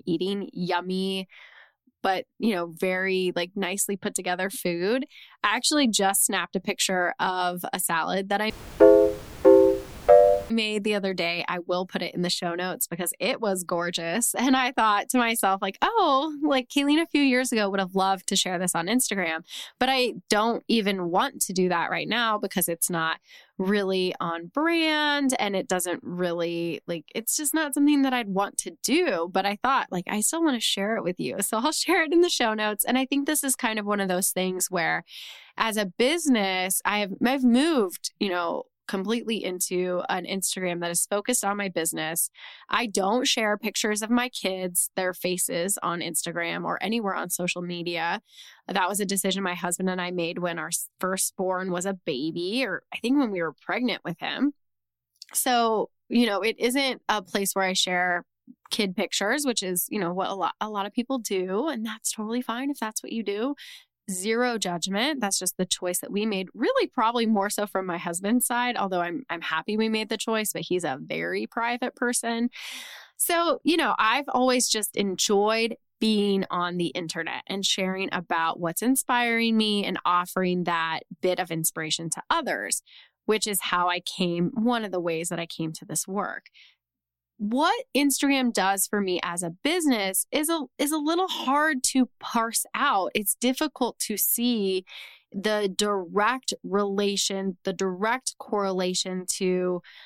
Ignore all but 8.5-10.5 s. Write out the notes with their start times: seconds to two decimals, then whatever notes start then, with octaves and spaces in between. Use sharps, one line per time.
8.80 E4 G#4 C5 E5
9.45 E4 G4 C5
10.09 B4 D5 F5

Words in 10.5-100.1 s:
made the other day. I will put it in the show notes because it was gorgeous. And I thought to myself, like, oh, like Kaileen a few years ago would have loved to share this on Instagram, but I don't even want to do that right now because it's not really on brand and it doesn't really like it's just not something that I'd want to do. But I thought like I still want to share it with you. So I'll share it in the show notes. And I think this is kind of one of those things where as a business, I have I've moved, you know, completely into an Instagram that is focused on my business. I don't share pictures of my kids, their faces on Instagram or anywhere on social media. That was a decision my husband and I made when our firstborn was a baby, or I think when we were pregnant with him. So, you know, it isn't a place where I share kid pictures, which is, you know, what a lot a lot of people do, and that's totally fine if that's what you do zero judgment. That's just the choice that we made. Really, probably more so from my husband's side, although I'm I'm happy we made the choice, but he's a very private person. So, you know, I've always just enjoyed being on the internet and sharing about what's inspiring me and offering that bit of inspiration to others, which is how I came, one of the ways that I came to this work what Instagram does for me as a business is a is a little hard to parse out. It's difficult to see the direct relation, the direct correlation to